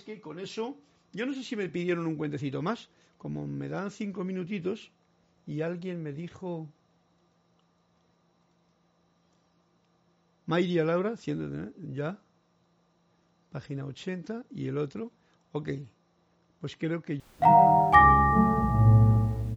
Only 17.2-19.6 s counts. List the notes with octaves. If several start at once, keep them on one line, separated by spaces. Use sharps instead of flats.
D#3 G3 F5 F#5 A#5
C#2 G#5 D6 A#6
F#3 A3
B1 A2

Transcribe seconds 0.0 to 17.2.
que con eso, yo no sé si me pidieron un cuentecito más, como me dan cinco minutitos y alguien me dijo, Mayria Laura, ya, página 80, y el otro, ok, pues creo que